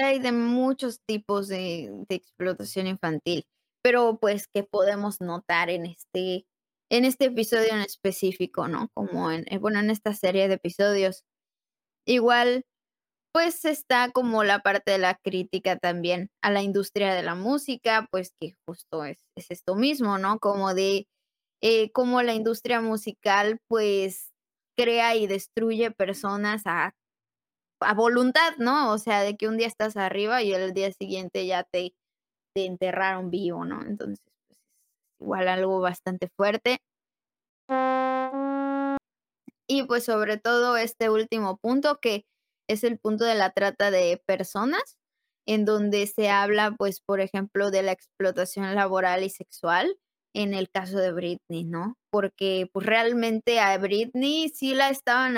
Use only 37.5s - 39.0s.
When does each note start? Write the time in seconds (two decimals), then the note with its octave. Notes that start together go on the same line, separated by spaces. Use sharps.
37.71 C4
38.33 C#4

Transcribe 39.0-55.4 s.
Y pues sobre todo este último punto que es el punto de la trata de personas, en donde se habla, pues, por ejemplo, de la explotación laboral y sexual, en el caso de Britney, ¿no? Porque pues realmente a Britney sí la estaban